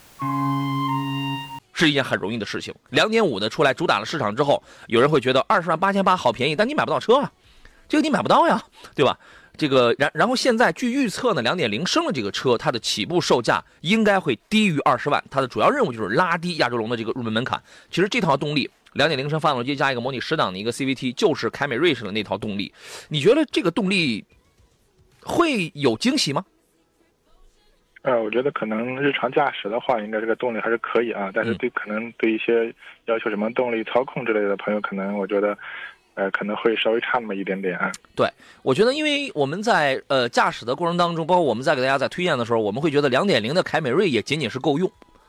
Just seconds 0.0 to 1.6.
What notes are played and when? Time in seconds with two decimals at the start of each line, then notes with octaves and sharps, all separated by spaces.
0.22 C#3 C6
0.88 A#5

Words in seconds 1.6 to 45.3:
是一件很容易的事情。两点五的出来主打了市场之后，有人会觉得二十万八千八好便宜，但你买不到车啊，这个你买不到呀，对吧？这个然然后现在据预测呢，两点零升的这个车，它的起步售价应该会低于二十万。它的主要任务就是拉低亚洲龙的这个入门门槛。其实这套动力，两点零升发动机加一个模拟十档的一个 CVT，就是凯美瑞式的那套动力。你觉得这个动力会有惊喜吗？呃，我觉得可能日常驾驶的话，应该这个动力还是可以啊。但是对可能对一些要求什么动力操控之类的朋友，可能我觉得，呃，可能会稍微差那么一点点。啊对，我觉得因为我们在呃驾驶的过程当中，包括我们在给大家在推荐的时候，我们会觉得两点零的凯美瑞也仅仅是够用。